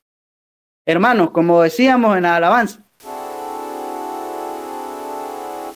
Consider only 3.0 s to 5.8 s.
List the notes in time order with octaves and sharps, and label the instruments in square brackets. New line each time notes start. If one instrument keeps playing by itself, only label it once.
[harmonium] C4 D4 E4 F#4 G#4 A4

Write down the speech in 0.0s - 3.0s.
Hermanos, como decíamos en la alabanza,